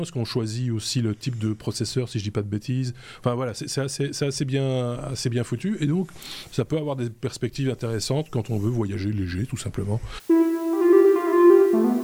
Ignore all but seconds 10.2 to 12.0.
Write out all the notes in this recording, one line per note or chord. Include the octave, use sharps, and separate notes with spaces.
E4
G4
F4
G4
G4
F4
E4
F4
G4
A3
B3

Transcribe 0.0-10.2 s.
Est-ce qu'on choisit aussi le type de processeur, si je dis pas de bêtises? Enfin voilà, c'est assez, bien, assez bien foutu. Et donc, ça peut avoir des perspectives intéressantes quand on veut voyager léger, tout simplement,